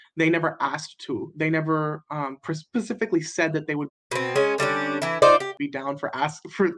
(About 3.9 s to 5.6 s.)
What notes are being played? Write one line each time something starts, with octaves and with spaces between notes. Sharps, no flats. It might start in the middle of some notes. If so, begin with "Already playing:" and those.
B2 C4
G#3 C#4 G#5
D3 G3 C#4 D4
E3 E4
D#4 F4 C5 D5
G4